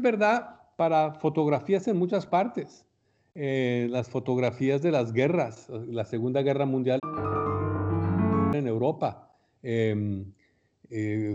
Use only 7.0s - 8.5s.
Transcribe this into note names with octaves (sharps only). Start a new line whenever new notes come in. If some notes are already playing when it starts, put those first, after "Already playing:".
D#3 D6
G1 D6
D#6
G1 D6
G2 C6
D#3
G1
E3
F#2
A3
C#3 C#6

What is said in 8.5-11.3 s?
en Europa. Em, eh,